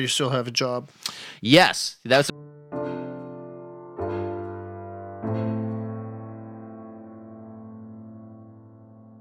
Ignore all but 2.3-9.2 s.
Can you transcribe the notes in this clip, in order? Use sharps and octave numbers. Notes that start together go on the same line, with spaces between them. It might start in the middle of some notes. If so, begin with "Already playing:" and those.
Already playing: D3
C3 F3 D4 F4 A4
G2 G3 F4 A4
A2 A3 C4 A4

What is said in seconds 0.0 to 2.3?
you still have a job. Yes, that's